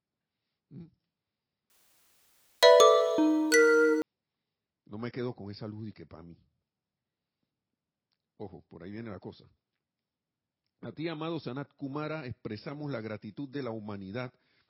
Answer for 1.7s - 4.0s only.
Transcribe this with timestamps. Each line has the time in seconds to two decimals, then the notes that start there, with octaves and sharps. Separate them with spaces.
2.63 B4 D5 E5 B5
2.80 A4 D6
3.18 D#4
3.52 A#4 F#6 B6